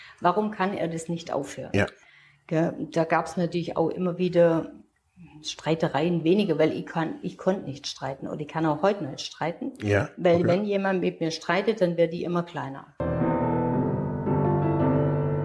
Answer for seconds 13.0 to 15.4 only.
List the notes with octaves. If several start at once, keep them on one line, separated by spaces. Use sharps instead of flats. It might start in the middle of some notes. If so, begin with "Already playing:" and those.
Already playing: E1 E2 C3 E3 C5 D5
E1 E2 C3 E3 C5
B4
A4
B4
G1 F2 C3 G3
G1 F2 C3 G3 A4
F4
E4
G1 F2 C3 D4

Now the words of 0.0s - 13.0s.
Warum kann er das nicht aufhören? Ja. Da gab es natürlich auch immer wieder Streitereien weniger, weil ich kann, ich konnte nicht streiten oder ich kann auch heute nicht streiten. Ja. Weil okay. wenn jemand mit mir streitet, dann wird die immer kleiner.